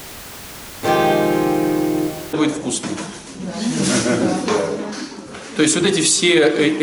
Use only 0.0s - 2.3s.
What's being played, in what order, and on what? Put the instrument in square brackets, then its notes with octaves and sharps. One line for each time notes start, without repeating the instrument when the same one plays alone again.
[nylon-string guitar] C3 D#3 F3 G#3 G4